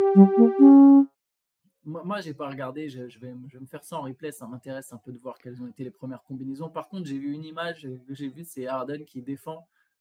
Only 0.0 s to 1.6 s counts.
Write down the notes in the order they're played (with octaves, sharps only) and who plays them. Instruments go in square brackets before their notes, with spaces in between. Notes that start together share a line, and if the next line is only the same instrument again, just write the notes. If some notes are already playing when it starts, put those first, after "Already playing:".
Already playing: [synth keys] G4
[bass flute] G3
A#3
C#4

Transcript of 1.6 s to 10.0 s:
Moi, moi j'ai pas regardé. Je, vais, je, me faire ça en replay. Ça m'intéresse un peu de voir quelles ont été les premières combinaisons. Par contre, j'ai vu une image que j'ai vue c'est Harden qui défend.